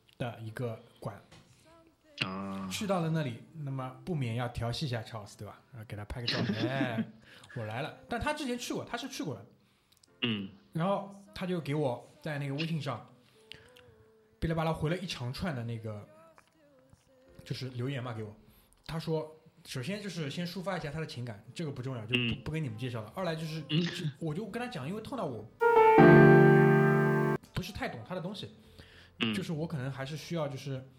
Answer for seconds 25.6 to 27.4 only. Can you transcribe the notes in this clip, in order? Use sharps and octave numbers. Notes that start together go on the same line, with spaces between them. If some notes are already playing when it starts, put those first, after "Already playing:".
Already playing: A4 A#4
A4
D3 F3 A3 G4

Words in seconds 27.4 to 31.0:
不是太懂他的东西，嗯，就是我可能还是需要就是